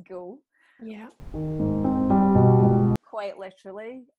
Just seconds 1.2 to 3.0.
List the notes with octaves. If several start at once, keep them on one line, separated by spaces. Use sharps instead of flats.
D#3
G#2
C4
G3
B2
C#2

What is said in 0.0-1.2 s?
go. Yeah.